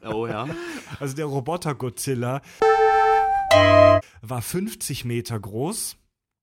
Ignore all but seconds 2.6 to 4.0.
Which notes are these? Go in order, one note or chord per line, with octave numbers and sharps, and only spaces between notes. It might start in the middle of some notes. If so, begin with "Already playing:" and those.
A4 G5
G2 E4 D#5 C6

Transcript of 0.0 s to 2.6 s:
Oh ja. also der Roboter Godzilla,